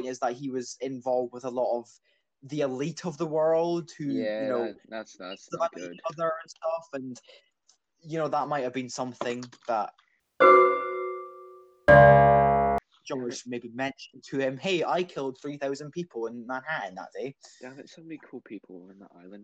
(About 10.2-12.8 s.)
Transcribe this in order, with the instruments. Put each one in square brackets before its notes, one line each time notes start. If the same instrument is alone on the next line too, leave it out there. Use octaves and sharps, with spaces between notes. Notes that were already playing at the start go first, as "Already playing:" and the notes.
[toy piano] F#4 B4 C5 [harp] D6 C7
[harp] C#2 [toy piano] D5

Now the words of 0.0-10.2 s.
is that he was involved with a lot of the elite of the world who Yeah, you know that- that's that's not good. each other and stuff, and you know that might have been something that